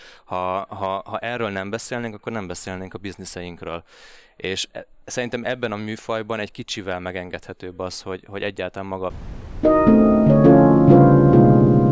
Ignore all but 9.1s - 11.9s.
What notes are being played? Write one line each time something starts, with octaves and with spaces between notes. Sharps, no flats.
D#4 E4 F#4 A#4 D#5
A3 C4 C#4
D3 C#5
F3 C#4 E4 F4 A4
C#3 G3 D4 F4 B4 C5
B2 G#3 A#3 D#4 F4 G#4